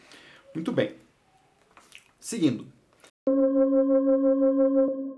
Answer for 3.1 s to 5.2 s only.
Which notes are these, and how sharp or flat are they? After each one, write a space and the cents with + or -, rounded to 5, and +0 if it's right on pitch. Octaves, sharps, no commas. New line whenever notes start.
C#4 -15 C5 +30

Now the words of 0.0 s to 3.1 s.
Muito bem. Seguindo.